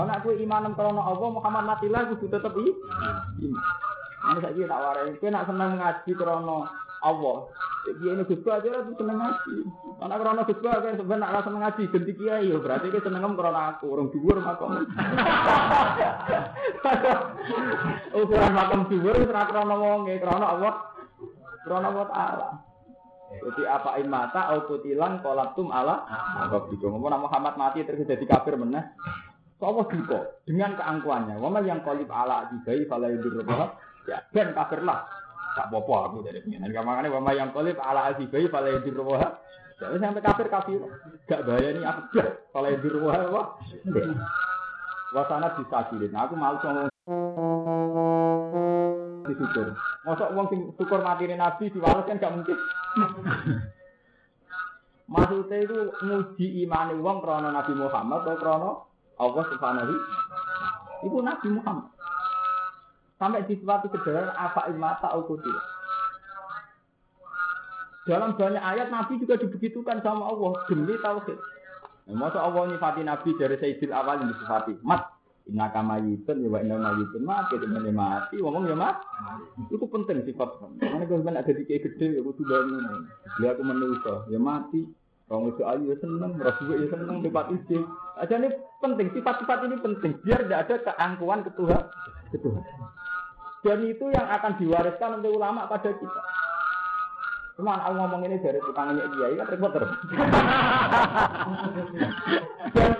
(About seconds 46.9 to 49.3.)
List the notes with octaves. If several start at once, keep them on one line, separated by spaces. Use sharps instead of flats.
F3
E3
E3
E3
F3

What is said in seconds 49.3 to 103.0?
si syukur. Masuk uang sing syukur mati nabi diwales kan gak mungkin. Maksudnya itu muji imani uang krono Nabi Muhammad atau krono Allah Subhanahu Itu Nabi Muhammad. Sampai disebut sederhana apa imata ukuti. Dalam banyak ayat Nabi juga dibegitukan sama Allah demi tauhid. Nah, masa Allah nyifati Nabi dari Sayyidil awal yang disifati. Mat, Inna kama yitun, ya inna mayitun mati, temen mati, ngomong ya mati. Itu penting sifat. Karena kalau ada di kayak gede, ya kudu bangun. Dia aku menusa, ya mati. Kalau itu ayu ya seneng, rasul ya seneng, debat ide. Aja ini penting, sifat-sifat ini penting. Biar tidak ada keangkuhan ketuhan. ketuhan. Dan itu yang akan diwariskan oleh ulama pada kita. Cuma aku ngomong ini dari tukangnya dia, kan repot terus. Dan